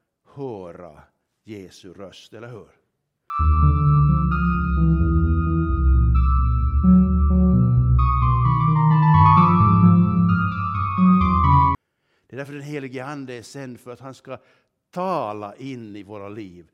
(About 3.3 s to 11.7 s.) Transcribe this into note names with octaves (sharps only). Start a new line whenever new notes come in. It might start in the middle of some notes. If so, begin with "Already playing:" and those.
Already playing: D6 E6
D#2
D3
C#2
F3
F3 D#6 F6
C#2
E3
E2
E2
E3
C2
A#2
C2 D6 E6
A#2
D2
F#3
D2
F#3
B2
C2
C2 C#6 D#6
B2 C6 D6
D#3 B5 C#6
C6 D6
D#3
A#5 C6
D#3 A5 B5
A5 B5
G2 B5 C#6
C#6 D#6
F3 D6 E6
G#2
F3
G#2
G2 D#6 F6
G2 D6 E6
G2 C#6 D#6
F#3 C#6 D#6
E2 C6 D6
C#3 B5 C#6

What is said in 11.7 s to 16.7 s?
Det är därför den helige Ande är sänd, för att han ska tala in i våra liv.